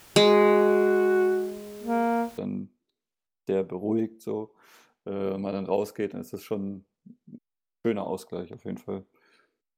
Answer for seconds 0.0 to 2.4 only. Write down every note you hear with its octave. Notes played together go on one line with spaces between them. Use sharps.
G#3 F#4
A#3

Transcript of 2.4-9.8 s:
dann der beruhigt so, äh, mal dann rausgeht, dann ist das schon ein schöner Ausgleich auf jeden Fall.